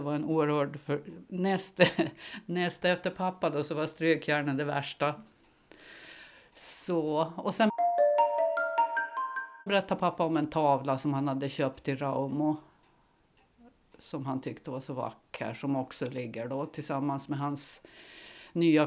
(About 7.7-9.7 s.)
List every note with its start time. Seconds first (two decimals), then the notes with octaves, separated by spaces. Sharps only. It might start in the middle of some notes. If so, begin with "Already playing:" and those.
Already playing: A#5
7.78 F5
7.98 D5
8.18 A#5
8.38 E5
8.57 F6
8.78 A#5
8.97 G6
9.17 C6
9.36 G6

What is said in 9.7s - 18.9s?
berättade pappa om en tavla som han hade köpt i Raumo. Som han tyckte var så vacker, som också ligger då tillsammans med hans nya